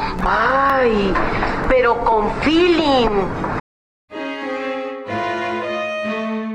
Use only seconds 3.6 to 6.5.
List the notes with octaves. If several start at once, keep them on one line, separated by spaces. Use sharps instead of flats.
C#4 D#4 G#4
C4
A2 F4 B4
D#5
A3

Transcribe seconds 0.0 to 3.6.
Ay, pero con feeling.